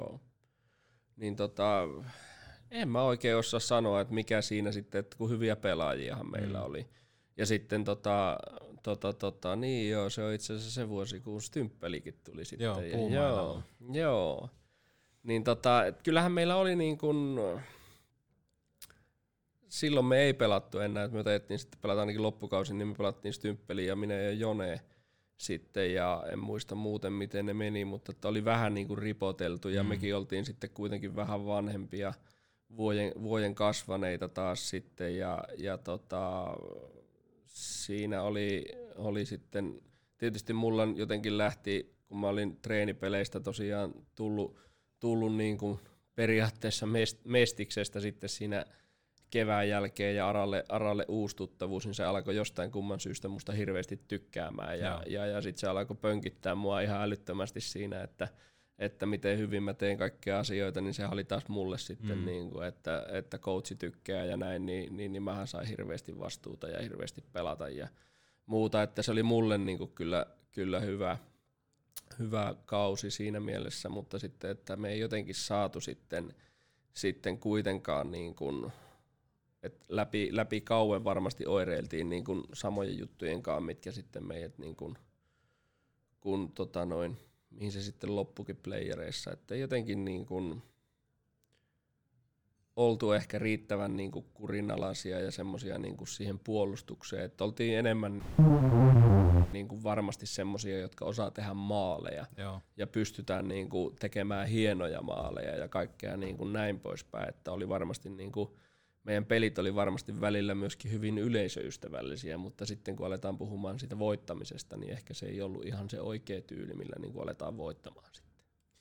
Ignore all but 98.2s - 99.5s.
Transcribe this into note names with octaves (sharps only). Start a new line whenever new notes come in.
D#3
D3
C3
A#2
C3
A#2
G2
F2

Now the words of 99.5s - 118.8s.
niin kuin varmasti semmoisia, jotka osaa tehdä maaleja Joo. ja pystytään niin kuin tekemään hienoja maaleja ja kaikkea niin kuin näin poispäin, että oli varmasti niin kuin, meidän pelit oli varmasti välillä myöskin hyvin yleisöystävällisiä, mutta sitten kun aletaan puhumaan siitä voittamisesta, niin ehkä se ei ollut ihan se oikea tyyli, millä niin kuin aletaan voittamaan sitten.